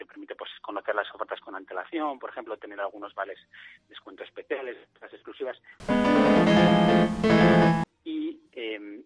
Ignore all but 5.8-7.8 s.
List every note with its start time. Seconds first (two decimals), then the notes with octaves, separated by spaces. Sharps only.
5.89 G#3 B3
6.04 B3 D4
6.15 A3 C4
6.25 G#3 B3
6.36 F3 A3
6.46 E3 G#3
6.56 F3
6.67 F3
6.88 F3 A3
7.24 A3
7.30 E3 G#3
7.41 F3
7.51 E3
7.62 E3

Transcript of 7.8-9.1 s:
y eh,